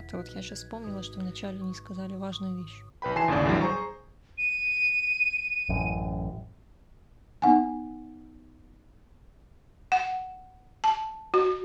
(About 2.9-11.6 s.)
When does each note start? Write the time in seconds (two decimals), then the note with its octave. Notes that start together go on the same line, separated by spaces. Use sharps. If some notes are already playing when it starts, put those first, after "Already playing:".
3.02 B1 B4 G5 B5
3.16 E3 G#5 A5 C6 C7 E7
3.28 G1 D#2 A2 C#3 D5
3.45 A1 E2 D3 E3 F#3 G3
3.61 G#4 C5 A#5 C#6
4.38 D#7
5.69 A1 F#2
7.42 B3 D#4 F#5 G#5
9.92 F#5
10.84 A5
11.34 F#4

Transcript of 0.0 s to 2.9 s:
Это вот я сейчас вспомнила, что вначале не сказали важную вещь.